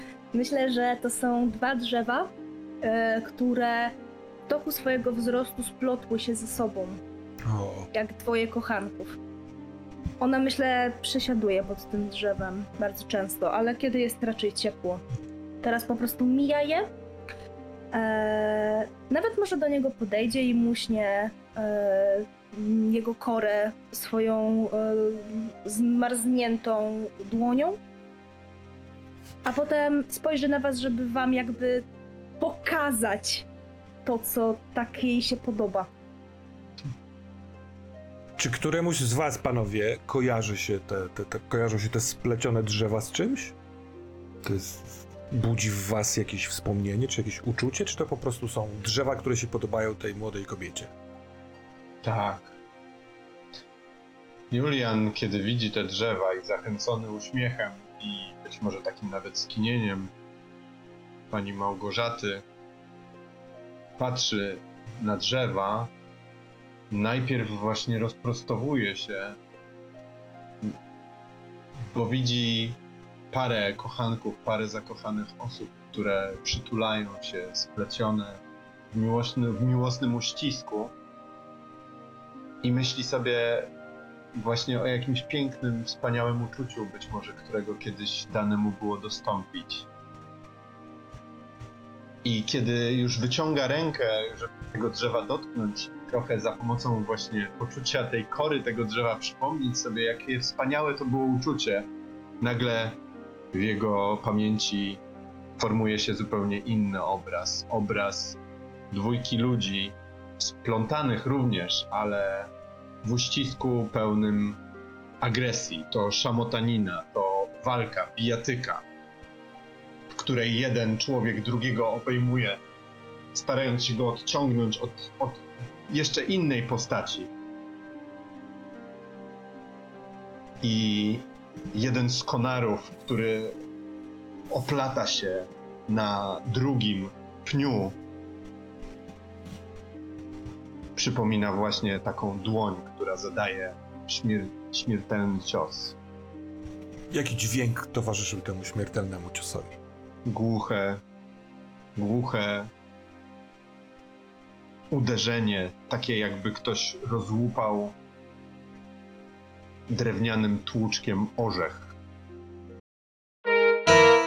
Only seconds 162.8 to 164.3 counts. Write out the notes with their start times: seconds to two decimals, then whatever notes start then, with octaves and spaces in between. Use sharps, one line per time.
163.46 G#3 A#4
163.87 A#3 E4 A#4 B4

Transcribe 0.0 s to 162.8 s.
Myślę, że to są dwa drzewa, e, które w toku swojego wzrostu splotły się ze sobą, O, jak dwoje kochanków. Ona, myślę, przesiaduje pod tym drzewem bardzo często, ale kiedy jest raczej ciepło. Teraz po prostu mija je. E, nawet może do niego podejdzie i muśnie e, jego korę swoją e, zmarzniętą dłonią. A potem spojrzy na was, żeby wam jakby pokazać to, co tak jej się podoba. Czy któremuś z was, panowie, kojarzy się te, te, te, kojarzą się te splecione drzewa z czymś? To jest, budzi w was jakieś wspomnienie, czy jakieś uczucie, czy to po prostu są drzewa, które się podobają tej młodej kobiecie? Tak. Julian, kiedy widzi te drzewa i zachęcony uśmiechem i być może takim nawet skinieniem pani Małgorzaty, patrzy na drzewa, najpierw właśnie rozprostowuje się, bo widzi parę kochanków, parę zakochanych osób, które przytulają się, splecione w w miłosnym uścisku i myśli sobie właśnie o jakimś pięknym, wspaniałym uczuciu, być może którego kiedyś dane mu było dostąpić. I kiedy już wyciąga rękę, żeby tego drzewa dotknąć, trochę za pomocą właśnie poczucia tej kory tego drzewa przypomnieć sobie, jakie wspaniałe to było uczucie, nagle w jego pamięci formuje się zupełnie inny obraz. Obraz dwójki ludzi, splątanych również, ale w uścisku pełnym agresji. To szamotanina, to walka, bijatyka, w której jeden człowiek drugiego obejmuje, starając się go odciągnąć od, od jeszcze innej postaci. I jeden z konarów, który oplata się na drugim pniu, przypomina właśnie taką dłoń, która zadaje śmier- śmiertelny cios. Jaki dźwięk towarzyszył temu śmiertelnemu ciosowi? Głuche, głuche uderzenie, takie jakby ktoś rozłupał drewnianym tłuczkiem orzech.